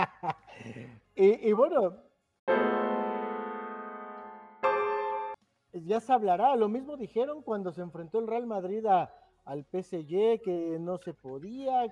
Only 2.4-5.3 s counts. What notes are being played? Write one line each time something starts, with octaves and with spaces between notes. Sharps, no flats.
G#3 A3 B3 F4 A4 C5
G#4 C5 A5 D6